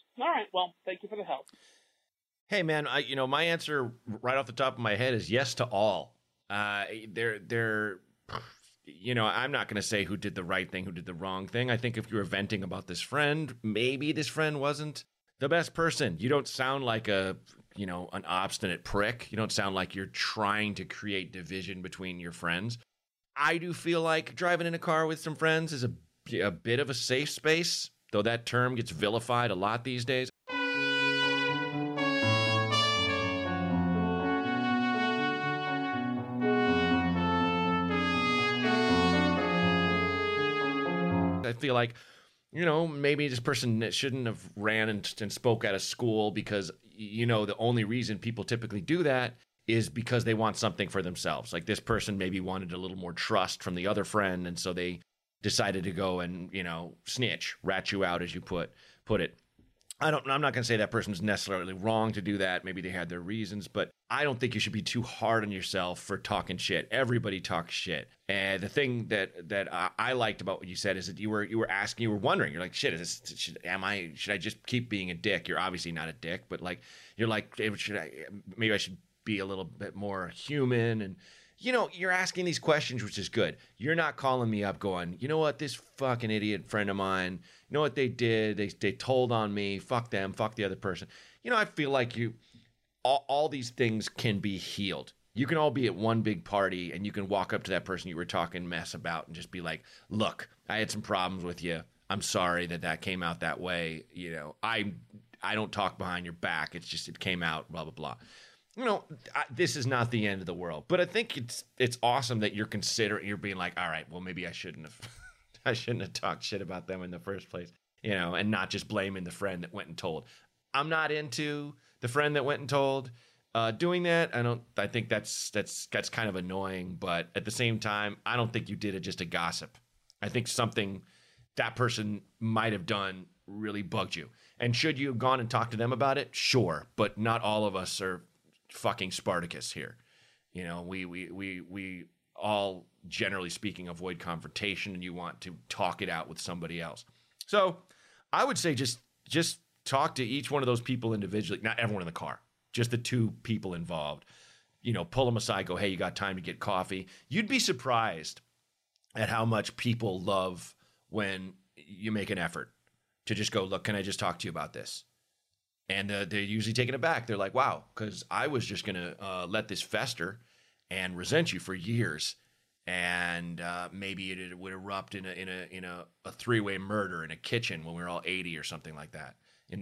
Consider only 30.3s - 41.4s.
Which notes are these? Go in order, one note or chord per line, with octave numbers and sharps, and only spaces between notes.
C#4 B4
C#3
C#3
C#4
D3
D3
C#4 C#5
A2
A2
A3 D5
F#2
C#5
F#2
F3 F#4
F2
A3
C#4
B2
B2
A3
D3
D3
C#4
B2
B2
G#3 F#4
F2
F2
F3 A4
F2
F2
D4 G#4
B2
B2
A3 F#4
F2
D4
F3 G#4
F#2
A3
G#3
D3
C#4
F3
F#2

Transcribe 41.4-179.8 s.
I feel like you know, maybe this person shouldn't have ran and, and spoke at a school because, you know, the only reason people typically do that is because they want something for themselves. Like this person maybe wanted a little more trust from the other friend, and so they decided to go and you know snitch, rat you out, as you put put it. I don't. I'm not going to say that person's necessarily wrong to do that. Maybe they had their reasons, but I don't think you should be too hard on yourself for talking shit. Everybody talks shit. And the thing that that I, liked about what you said is that you were you were asking, you were wondering. You're like, shit, is this, should, am I? Should I just keep being a dick? You're obviously not a dick, but like, you're like, should I? Maybe I should be a little bit more human and you know, you're asking these questions, which is good. You're not calling me up going, you know what, this fucking idiot friend of mine, you know what they did? They, they told on me, fuck them, fuck the other person. You know, I feel like you, all, all these things can be healed. You can all be at one big party and you can walk up to that person you were talking mess about and just be like, look, I had some problems with you. I'm sorry that that came out that way. You know, I, I don't talk behind your back. It's just, it came out, blah, blah, blah you know, I, this is not the end of the world, but I think it's it's awesome that you're considering you're being like, all right, well, maybe I shouldn't have, I shouldn't have talked shit about them in the first place, you know, and not just blaming the friend that went and told. I'm not into the friend that went and told. Uh, doing that, I don't. I think that's that's that's kind of annoying, but at the same time, I don't think you did it just to gossip. I think something that person might have done really bugged you. And should you have gone and talked to them about it? Sure, but not all of us are fucking Spartacus here. You know, we we we we all generally speaking avoid confrontation and you want to talk it out with somebody else. So, I would say just just talk to each one of those people individually, not everyone in the car, just the two people involved. You know, pull them aside, go, "Hey, you got time to get coffee?" You'd be surprised at how much people love when you make an effort to just go, "Look, can I just talk to you about this?" And uh, they're usually taken aback. They're like, "Wow," because I was just gonna uh, let this fester and resent you for years, and uh, maybe it, it, would erupt in a in a in a, a three way murder in a kitchen when we were all eighty or something like that, in